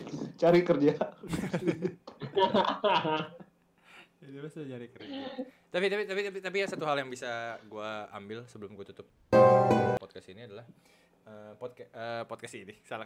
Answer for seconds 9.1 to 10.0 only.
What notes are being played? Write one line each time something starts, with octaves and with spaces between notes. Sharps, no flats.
B2 G3 C5
B4